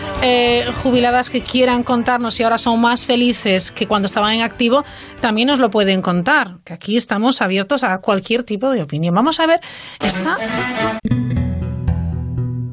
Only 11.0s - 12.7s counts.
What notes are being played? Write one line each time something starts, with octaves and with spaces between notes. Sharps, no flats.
A3
B2 B3
E3
E2 F#3
B2
E2
B2
B2